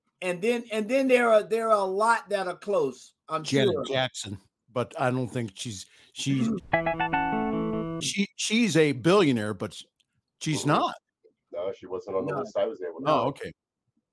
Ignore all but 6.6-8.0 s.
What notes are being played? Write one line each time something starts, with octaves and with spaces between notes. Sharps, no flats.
E3 E5 G#5
E5 G#5
E3
F#5 A5
C#4 F#5 A5
A3
E3
E3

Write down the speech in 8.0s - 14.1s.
she she's a billionaire, but she's mm-hmm. not. No, she wasn't on the no. list I was able to. Oh, okay.